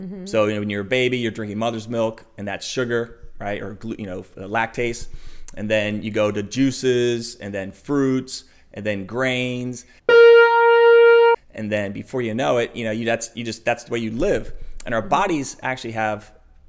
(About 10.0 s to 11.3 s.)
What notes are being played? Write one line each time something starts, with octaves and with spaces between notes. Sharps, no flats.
A#4